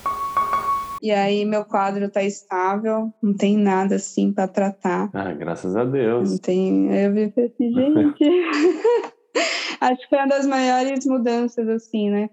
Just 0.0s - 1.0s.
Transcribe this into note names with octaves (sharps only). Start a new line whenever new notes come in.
C#6
C#6
C#6